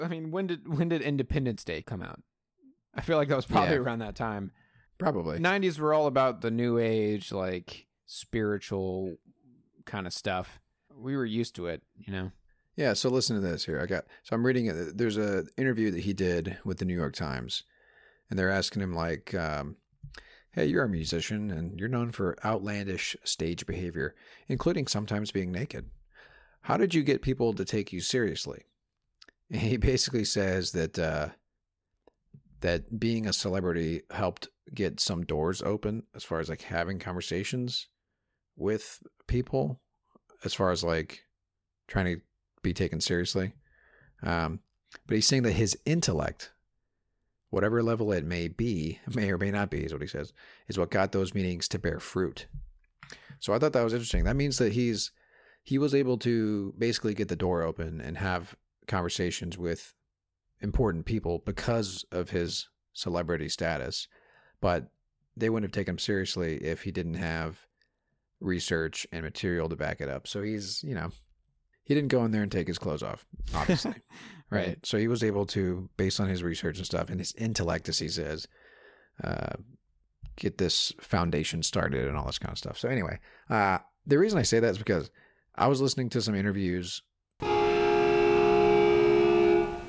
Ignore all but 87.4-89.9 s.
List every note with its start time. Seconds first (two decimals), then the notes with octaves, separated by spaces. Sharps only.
87.43 F4 G#4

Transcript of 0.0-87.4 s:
I mean, when did when did Independence Day come out? I feel like that was probably Yeah. around that time. Probably. '90s were all about the new age, like spiritual kind of stuff. We were used to it, you know. Yeah, so listen to this here. I got so I'm reading it. There's a interview that he did with the New York Times, and they're asking him like, um, "Hey, you're a musician, and you're known for outlandish stage behavior, including sometimes being naked. How did you get people to take you seriously?" And he basically says that uh, that being a celebrity helped get some doors open as far as like having conversations with people as far as like trying to be taken seriously. Um, but he's saying that his intellect, whatever level it may be, may or may not be, is what he says, is what got those meetings to bear fruit. So I thought that was interesting. That means that he's he was able to basically get the door open and have conversations with important people because of his celebrity status, but they wouldn't have taken him seriously if he didn't have research and material to back it up. So he's, you know, he didn't go in there and take his clothes off, obviously. right. Right. So he was able to, based on his research and stuff and his intellect, as he says, uh, get this foundation started and all this kind of stuff. So anyway, uh, the reason I say that is because I was listening to some interviews,